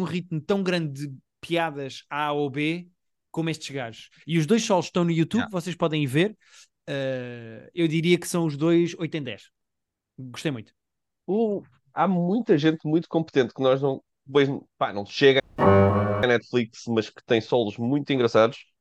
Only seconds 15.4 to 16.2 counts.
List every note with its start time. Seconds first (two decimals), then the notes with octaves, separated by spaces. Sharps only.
15.58 G2
15.92 G#2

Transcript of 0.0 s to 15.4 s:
um ritmo tão grande de piadas A ou B como estes gajos. E os dois solos estão no YouTube, Yeah. vocês podem ir ver. Uh, eu diria que são os dois 8 em 10. Gostei muito. O- há muita gente muito competente que nós não, depois, pá, não chega